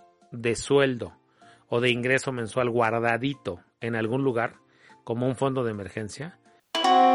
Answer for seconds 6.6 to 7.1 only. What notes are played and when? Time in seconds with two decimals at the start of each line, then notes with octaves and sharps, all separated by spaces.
6.75 E4
6.84 C4 F#4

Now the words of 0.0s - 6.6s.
de sueldo o de ingreso mensual guardadito en algún lugar, como un fondo de emergencia,